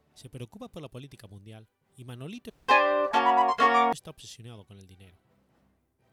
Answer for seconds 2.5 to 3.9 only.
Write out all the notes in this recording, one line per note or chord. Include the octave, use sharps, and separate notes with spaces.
D4 G4 C5 G#5
A#3 C#4 F#4 A#4 A5
B5
B5
C6
A#3 C#4 F#4 A#4 C#6
D6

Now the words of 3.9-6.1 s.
está obsesionado con el dinero.